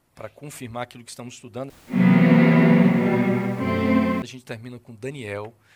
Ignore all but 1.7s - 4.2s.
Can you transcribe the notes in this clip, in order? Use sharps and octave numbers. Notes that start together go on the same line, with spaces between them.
C3 E3 F#3 A#3 B3
B2 G3
F#2 A3 C4 C5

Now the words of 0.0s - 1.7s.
para confirmar aquilo que estamos estudando.